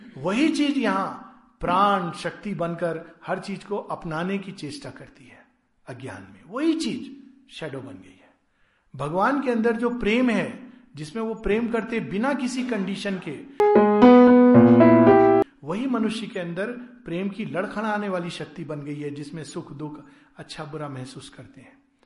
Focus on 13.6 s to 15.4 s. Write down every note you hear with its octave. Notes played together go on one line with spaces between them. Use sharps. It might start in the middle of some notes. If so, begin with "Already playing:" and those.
Already playing: G#4
G#3
B3
B3
A#2
E4
G4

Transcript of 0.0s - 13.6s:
वही चीज़ यहाँ प्राण, शक्ति बनकर हर चीज़ को अपनाने की चेष्टा करती है, अज्ञान में। वही चीज़ शेडो बन गई है। भगवान के अंदर जो प्रेम है, जिसमें वो प्रेम करते बिना किसी कंडीशन के